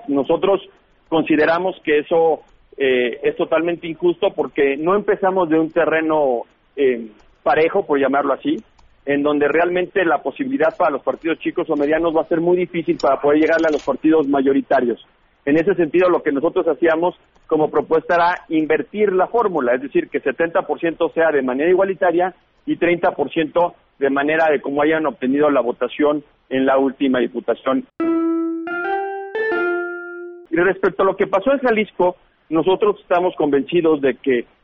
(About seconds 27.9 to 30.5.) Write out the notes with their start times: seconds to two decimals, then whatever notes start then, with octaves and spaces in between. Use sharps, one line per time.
28.00 E4
28.67 F4
28.84 G4
29.35 A4
29.52 F4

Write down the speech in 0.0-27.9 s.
Nosotros consideramos que eso eh, es totalmente injusto porque no empezamos de un terreno eh, parejo, por llamarlo así, en donde realmente la posibilidad para los partidos chicos o medianos va a ser muy difícil para poder llegarle a los partidos mayoritarios. En ese sentido, lo que nosotros hacíamos como propuesta era invertir la fórmula, es decir, que 70% sea de manera igualitaria y 30% de manera de cómo hayan obtenido la votación en la última diputación.